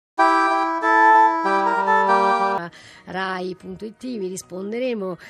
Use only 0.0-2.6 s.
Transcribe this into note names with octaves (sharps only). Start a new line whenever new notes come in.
E4 G4 G5
E4
E4 A4 A5
E4
G3 G4 G5
A#4 A#5
G3
A4 A5
A#3 G4 G5
G3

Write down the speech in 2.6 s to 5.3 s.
rai.it. Vi risponderemo.